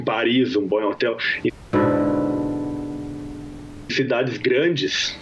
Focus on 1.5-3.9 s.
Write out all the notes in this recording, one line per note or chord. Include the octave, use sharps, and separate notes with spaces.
G#2 B2 D3 E4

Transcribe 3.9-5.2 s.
cidades grandes,